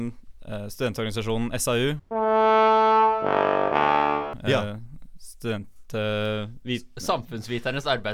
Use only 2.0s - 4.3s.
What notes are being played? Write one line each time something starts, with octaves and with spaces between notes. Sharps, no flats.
A3
G1
D2